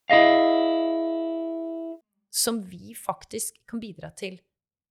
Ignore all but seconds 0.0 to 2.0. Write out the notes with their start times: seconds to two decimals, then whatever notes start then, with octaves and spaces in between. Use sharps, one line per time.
0.10 E4 G#4 D#5 F5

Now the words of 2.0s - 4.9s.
Som vi faktisk kan bidra til